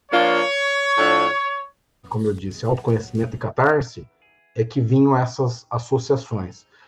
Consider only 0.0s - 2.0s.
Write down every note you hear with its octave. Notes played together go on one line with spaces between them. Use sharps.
F3 A#3 D4 F4 C#5
A2 F3 A3 D4 F4